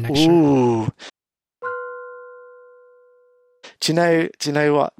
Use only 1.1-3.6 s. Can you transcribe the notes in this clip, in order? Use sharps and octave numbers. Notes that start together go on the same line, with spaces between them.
B4 C6 F6 F#6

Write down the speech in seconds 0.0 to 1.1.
next? Ooh, shirt?